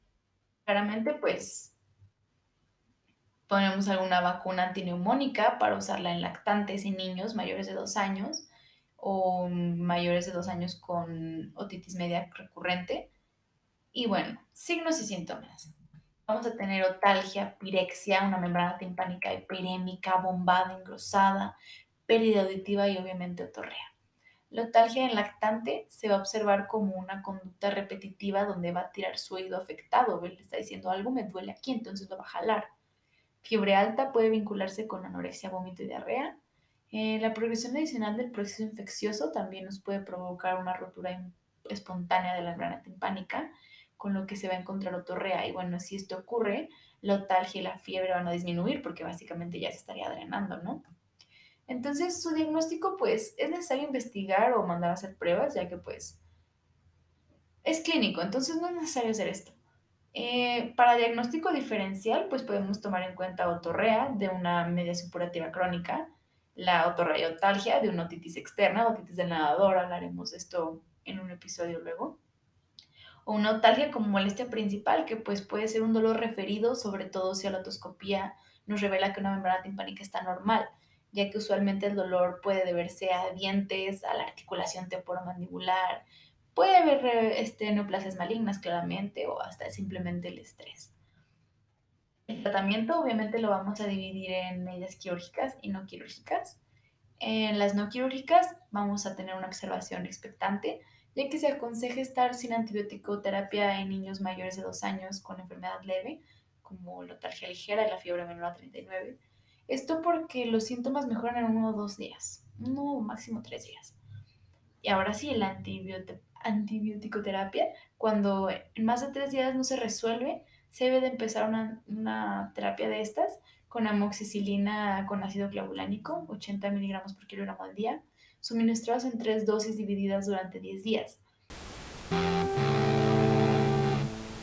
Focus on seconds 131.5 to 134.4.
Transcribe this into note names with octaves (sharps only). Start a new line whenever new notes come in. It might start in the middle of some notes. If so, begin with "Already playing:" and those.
F2 G4
C#2 A2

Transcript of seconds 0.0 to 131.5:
Claramente, pues ponemos alguna vacuna antineumónica para usarla en lactantes y niños mayores de dos años o mayores de dos años con otitis media recurrente. Y bueno, signos y síntomas. Vamos a tener otalgia, pirexia, una membrana timpánica hiperémica, bombada, engrosada, pérdida auditiva y obviamente otorrea. La otalgia en lactante se va a observar como una conducta repetitiva donde va a tirar su oído afectado, le está diciendo algo me duele aquí, entonces lo va a jalar. Fiebre alta puede vincularse con anorexia, vómito y diarrea. Eh, la progresión adicional del proceso infeccioso también nos puede provocar una rotura espontánea de la membrana timpánica, con lo que se va a encontrar otorrea. Y bueno, si esto ocurre, la otalgia y la fiebre van a disminuir porque básicamente ya se estaría drenando, ¿no? Entonces, su diagnóstico, pues, es necesario investigar o mandar a hacer pruebas, ya que, pues, es clínico, entonces no es necesario hacer esto. Eh, para diagnóstico diferencial, pues podemos tomar en cuenta otorrea de una media supurativa crónica, la otorreotalgia de una otitis externa, otitis del nadador, hablaremos de esto en un episodio luego, o una otalgia como molestia principal, que pues puede ser un dolor referido, sobre todo si la otoscopía nos revela que una membrana timpánica está normal ya que usualmente el dolor puede deberse a dientes, a la articulación temporomandibular, puede haber este, neoplasias malignas claramente o hasta simplemente el estrés. El tratamiento obviamente lo vamos a dividir en medidas quirúrgicas y no quirúrgicas. En las no quirúrgicas vamos a tener una observación expectante, ya que se aconseja estar sin antibiótico-terapia en niños mayores de 2 años con enfermedad leve, como la ligera y la fiebre menor a 39 esto porque los síntomas mejoran en uno o dos días, uno máximo tres días. Y ahora sí, la antibiótico-terapia, cuando en más de tres días no se resuelve, se debe de empezar una, una terapia de estas con amoxicilina con ácido clavulánico, 80 miligramos por kilogramo al día, suministrados en tres dosis divididas durante 10 días.